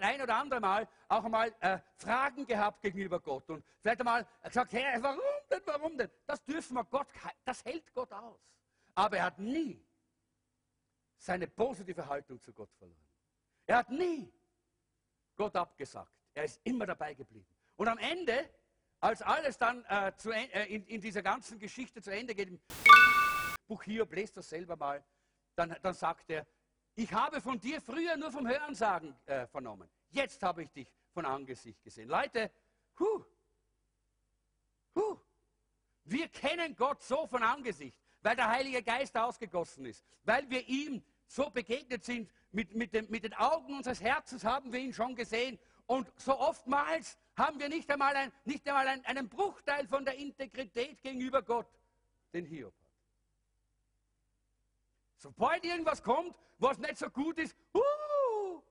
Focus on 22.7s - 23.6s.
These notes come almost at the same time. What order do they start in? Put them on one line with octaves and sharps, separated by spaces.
C#7 D6 F#6 E7